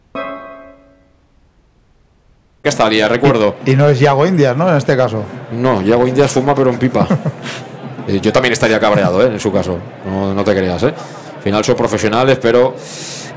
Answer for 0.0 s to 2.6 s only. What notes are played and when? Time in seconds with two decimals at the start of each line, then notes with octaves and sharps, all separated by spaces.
0.15 C#4 C5 E5 C#6 D#6